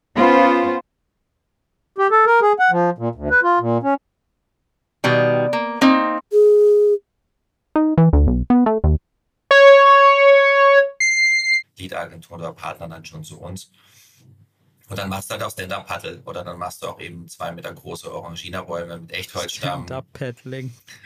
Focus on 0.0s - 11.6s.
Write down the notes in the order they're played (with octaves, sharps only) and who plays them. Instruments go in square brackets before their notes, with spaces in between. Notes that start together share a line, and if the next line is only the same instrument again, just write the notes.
[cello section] B3 C#4 F4 C5
[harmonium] G4
A4
A#4
G#4
F#5
F3
A#2
D2
B4
F4
A#2
C#4
[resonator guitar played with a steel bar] B2 D#3 G3
A#3
A#3 C4 D#4
[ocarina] G#4
[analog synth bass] D#4
E3
D2
B1
B3
A3
D#2
[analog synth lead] C#5
C7